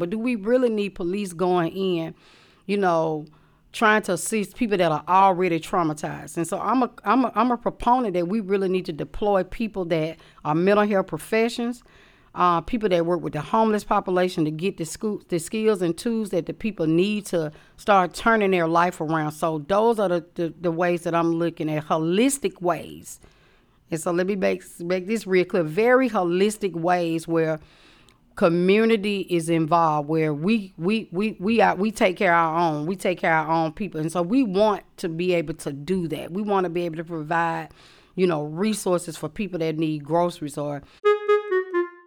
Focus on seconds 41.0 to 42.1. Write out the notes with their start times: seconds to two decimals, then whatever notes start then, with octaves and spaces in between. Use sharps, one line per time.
41.05 G#4
41.29 G#4
41.51 F#4
41.74 F4